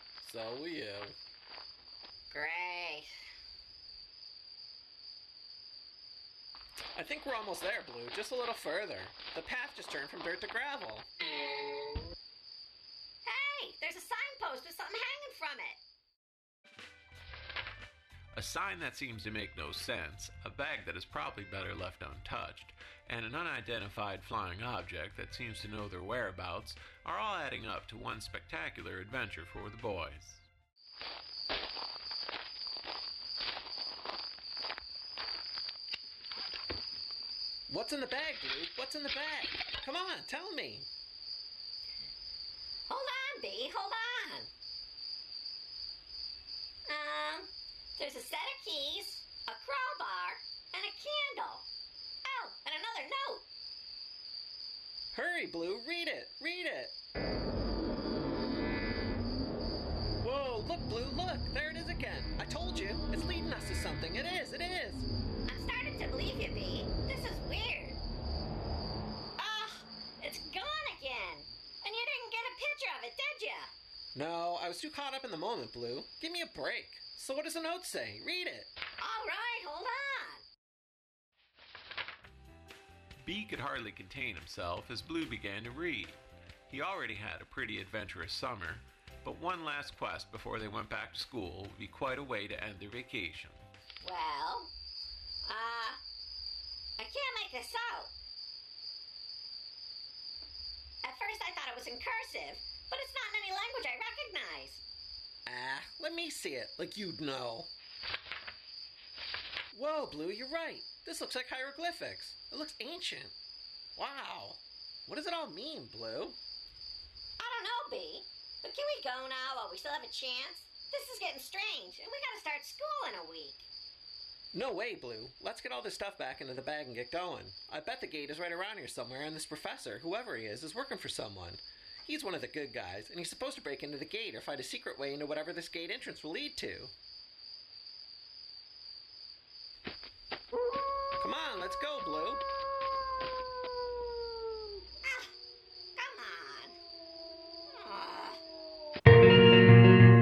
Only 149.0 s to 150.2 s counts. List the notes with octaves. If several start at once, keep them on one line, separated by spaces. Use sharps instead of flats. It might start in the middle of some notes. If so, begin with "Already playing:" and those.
A#2 A#4
F#3
A#4
A#2
F#3
A#2
F#3
A#2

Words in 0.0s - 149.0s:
So will you. Great. I think we're almost there, Blue. Just a little further. The path just turned from dirt to gravel. Hey, there's a signpost with something hanging from it. A sign that seems to make no sense, a bag that is probably better left untouched, and an unidentified flying object that seems to know their whereabouts are all adding up to one spectacular adventure for the boys. What's in the bag, Blue? What's in the bag? Come on, tell me. Hold on, B. Hold on. Um, there's a set of keys, a crowbar, and a candle. Oh, and another note. Hurry, Blue, read it. Read it. Whoa, look, Blue, look. There it is again. I told you. It's leading us to something. It is, it is. I'm to believe you, B. This is weird. Ah, it's gone again. And you didn't get a picture of it, did you? No, I was too caught up in the moment, Blue. Give me a break. So what does the note say? Read it. All right, hold on. B could hardly contain himself as Blue began to read. He already had a pretty adventurous summer, but one last quest before they went back to school would be quite a way to end their vacation. Well, uh, I can't make this out. At first I thought it was in cursive, but it's not in any language I recognize. Ah, let me see it, like you'd know. Whoa, Blue, you're right. This looks like hieroglyphics. It looks ancient. Wow. What does it all mean, Blue? I don't know, B. But can we go now while we still have a chance? This is getting strange, and we gotta start school in a week. No way, Blue. Let's get all this stuff back into the bag and get going. I bet the gate is right around here somewhere, and this professor, whoever he is, is working for someone. He's one of the good guys, and he's supposed to break into the gate or find a secret way into whatever this gate entrance will lead to. Come on, let's go, Blue. Ah,